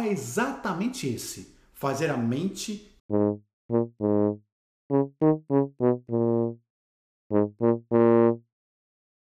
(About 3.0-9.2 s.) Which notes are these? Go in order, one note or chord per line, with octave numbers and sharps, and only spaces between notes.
G#2
A#2
G#2
C#3
D#3
C#3
B2
A#2
G#2
A#2
A#2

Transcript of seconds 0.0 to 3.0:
é exatamente esse fazer a mente